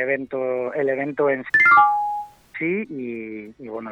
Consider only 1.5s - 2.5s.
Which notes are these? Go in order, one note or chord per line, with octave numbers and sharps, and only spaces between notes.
A6
C7
F6
D6
G#5